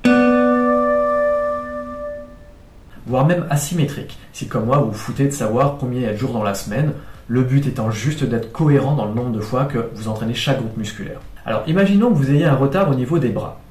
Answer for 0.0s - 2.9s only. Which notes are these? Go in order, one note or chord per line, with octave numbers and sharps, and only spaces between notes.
B3 D5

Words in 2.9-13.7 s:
voire même asymétrique. Si comme moi, vous vous foutez de savoir combien il y jours dans la semaine, le but étant juste d'être cohérent dans le nombre de fois que vous entraînez chaque groupe musculaire. Alors imaginons que vous ayez un retard au niveau des bras.